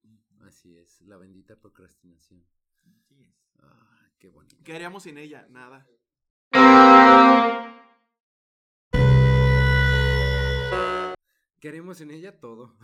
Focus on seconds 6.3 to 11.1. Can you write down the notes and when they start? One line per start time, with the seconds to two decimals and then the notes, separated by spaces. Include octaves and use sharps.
6.55 A#3 C4 G4 B4 E6
8.94 C2 B4
10.72 F#3